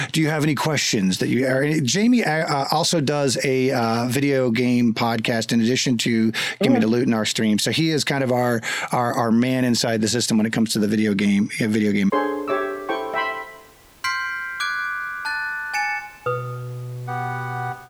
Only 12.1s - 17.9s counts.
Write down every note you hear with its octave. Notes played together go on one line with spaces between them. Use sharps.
D4 G#4 A4 C5 C#5 C6
G4 C#5 E5 D6 E6
E4 A4 C5 G5 C#6
E5 G5 B5 C6
C6 F6 G6 B6 C7 D7
D6 F#6 G#6 D7
A5 F#6 A6
G#5 A6 C#7 E7
B2 B4 D#6
B3 G4 F#5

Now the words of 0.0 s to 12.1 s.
Do you have any questions that you are? Jamie uh, also does a uh, video game podcast in addition to Give Me the Loot in our stream. So he is kind of our, our, our man inside the system when it comes to the video game, video game